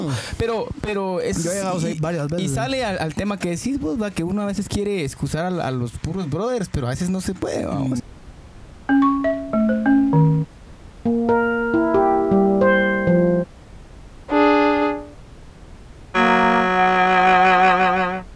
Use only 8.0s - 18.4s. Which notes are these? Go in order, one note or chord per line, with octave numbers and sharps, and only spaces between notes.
C#4
C#6
E5
A3
C5
C#4
D#3
A#3
A#4
E4
G4
G3
C5
F3
D4 G#4
F#3 A#3
F#5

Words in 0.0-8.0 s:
Mm. Pero, pero es. Yo he llegado y, varias veces. Y sale al, al, tema que decís vos, va, que uno a veces quiere excusar a, a, los puros brothers, pero a veces no se puede, vamos.